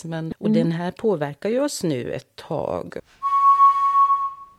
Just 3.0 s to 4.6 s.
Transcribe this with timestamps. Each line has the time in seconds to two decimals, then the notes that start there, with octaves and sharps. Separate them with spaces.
3.23 C#6